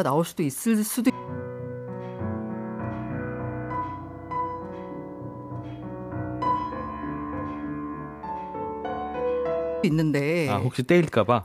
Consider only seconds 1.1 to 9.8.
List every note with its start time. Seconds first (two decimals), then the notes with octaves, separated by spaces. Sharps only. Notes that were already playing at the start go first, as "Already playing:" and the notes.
Already playing: B2 F#3 B5
1.28 B2
1.59 B2
1.88 F#3
2.19 A2
2.49 F#3
2.79 B1
3.10 B2
3.39 B1
3.70 F#1 B5
4.01 E3
4.30 E3 B5
4.61 F#3
4.91 D3
5.21 E1
5.51 B1
5.82 F#3
6.12 B1
6.42 D2 B5
6.72 D2
7.03 D3
7.33 D2
7.63 D3
7.94 D3
8.23 F#3 A5
8.54 D2 A4
8.84 D2 F#5
9.14 E3 B4
9.45 E3 E5